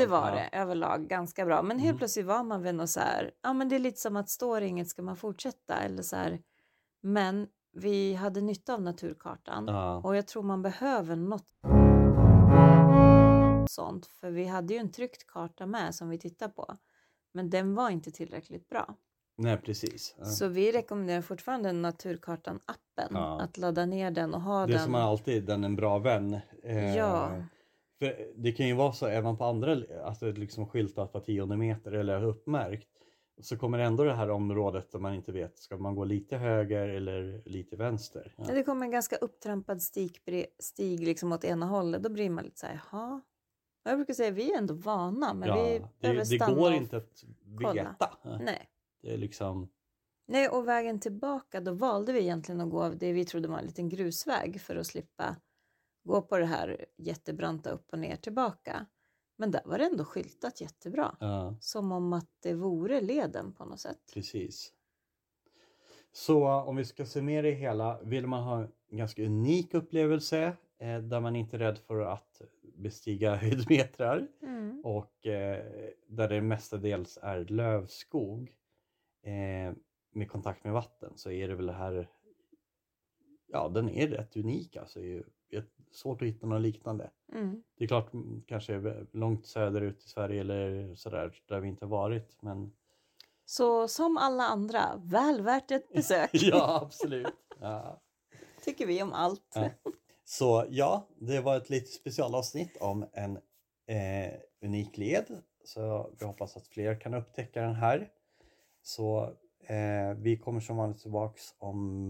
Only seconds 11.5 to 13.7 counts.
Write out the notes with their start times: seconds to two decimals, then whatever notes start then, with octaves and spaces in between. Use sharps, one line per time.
11.66 C#2 G#2
12.14 A1 F#2
12.48 C#3 E3
12.90 A1 C#4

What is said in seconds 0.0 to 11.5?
det var Ja. det överlag ganska bra. Men helt Mm. plötsligt var man väl något så här, ja men det är lite som att står inget ska man fortsätta eller så här. Men vi hade nytta av naturkartan Ja. och jag tror man behöver något